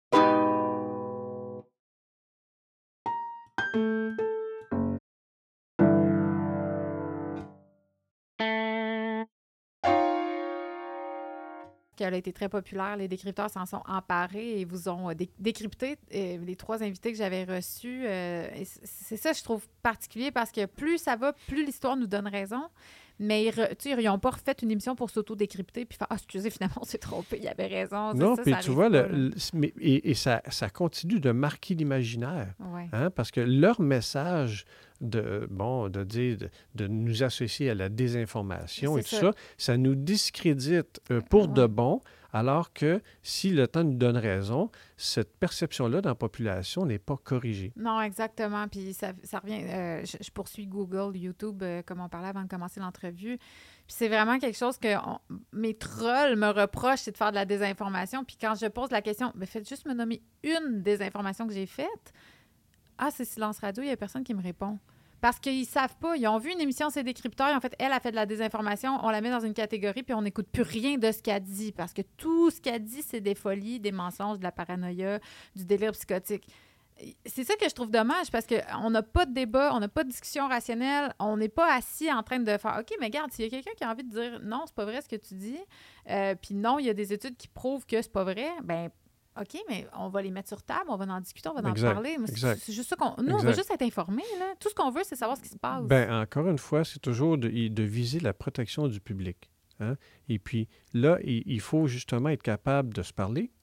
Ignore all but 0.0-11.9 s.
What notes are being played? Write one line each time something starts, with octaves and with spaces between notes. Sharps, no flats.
G#2 B2 D#4 G4 B4 D#5
A#5
G6
A3
A4
F#1
G2 D3 E3
A3
D#4 F4 C#5 F5 G5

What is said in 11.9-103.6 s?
qu'elle a été très populaire, les décrypteurs s'en sont emparés et vous ont euh, dé- décrypté euh, les trois invités que j'avais reçus. c'est ça, je trouve particulier, parce que plus ça va, plus l'histoire nous donne raison. Mais ils n'ont pas refait une émission pour s'auto-décrypter puis faire Ah, excusez, finalement, on s'est trompé, il y avait raison. Non, puis tu vois, pas, le- là. le- mais- et, et ça, ça continue de marquer l'imaginaire. Ouais. Hein, parce que leur message de, bon, de dire, de, de nous associer à la désinformation et tout ça, ça. ça nous discrédite euh, pour de Ouais. bon, alors que si le temps nous donne raison, cette perception-là dans la population n'est pas corrigée. Non, exactement. Puis ça, revient. euh, je, poursuis Google, YouTube, euh, comme on parlait avant de commencer l'entrevue. Puis c'est vraiment quelque chose que mes trolls me reprochent, c'est de faire de la désinformation. Puis quand je pose la question, ben faites juste me nommer une désinformation que j'ai faite. Ah, c'est Silence Radio, il n'y a personne qui me répond. Parce qu'ils savent pas. Ils ont vu une émission, c'est décrypteurs. En fait, elle a fait de la désinformation. On la met dans une catégorie, puis on n'écoute plus rien de ce qu'elle dit. Parce que tout ce qu'elle dit, c'est des folies, des mensonges, de la paranoïa, du délire psychotique. C'est ça que je trouve dommage parce qu'on n'a pas de débat, on n'a pas de discussion rationnelle, on n'est pas assis en train de faire OK, mais regarde, s'il y a quelqu'un qui a envie de dire non, c'est pas vrai ce que tu dis, euh, puis non, il y a des études qui prouvent que c'est pas vrai, ben OK, mais on va les mettre sur table, on va en discuter, on va en parler. C'est juste ça qu'on. Nous, on veut juste être informés. Là. Tout ce qu'on veut, c'est savoir ce qui se passe. Ben, encore une fois, c'est toujours de, de viser la protection du public. hein. Et puis là, il, il faut justement être capable de se parler.